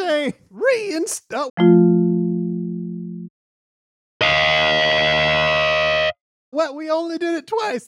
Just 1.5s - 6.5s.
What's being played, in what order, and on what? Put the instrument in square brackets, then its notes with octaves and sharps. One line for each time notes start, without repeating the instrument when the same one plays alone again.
[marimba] F3 A3 F4
[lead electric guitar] D#5 F5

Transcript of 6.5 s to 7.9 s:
Well, we only did it twice.